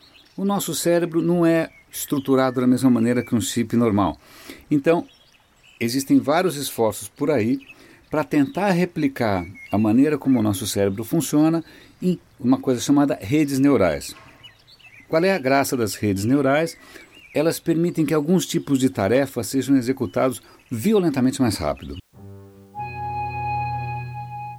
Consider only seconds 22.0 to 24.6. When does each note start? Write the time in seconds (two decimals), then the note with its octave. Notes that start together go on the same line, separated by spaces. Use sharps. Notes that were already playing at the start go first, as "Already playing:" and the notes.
22.16 G2
22.75 F2 B2 G#5